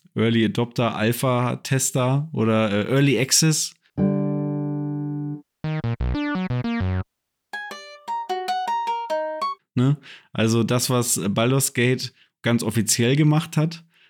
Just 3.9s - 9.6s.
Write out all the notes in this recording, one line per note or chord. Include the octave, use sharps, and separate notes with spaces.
D3 G3
D#3
A#2
B1
D4
F#3
B2
A#3
F#2
G#5
D5
A#5
F#4
F#5
A#5
A#4
D#4
C#6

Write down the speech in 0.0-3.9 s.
Early Adopter, Alpha-Tester oder äh, Early Access.